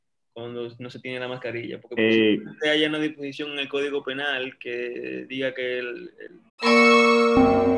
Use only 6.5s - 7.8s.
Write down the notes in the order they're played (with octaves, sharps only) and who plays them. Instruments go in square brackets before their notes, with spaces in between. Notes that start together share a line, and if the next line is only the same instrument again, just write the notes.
[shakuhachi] A#3 [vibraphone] A#4 D5 [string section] C#6 E6
[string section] F#2 [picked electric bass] C4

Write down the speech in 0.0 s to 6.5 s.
cuando no se tiene la mascarilla, porque eh, haya una disposición en el Código Penal que diga que el,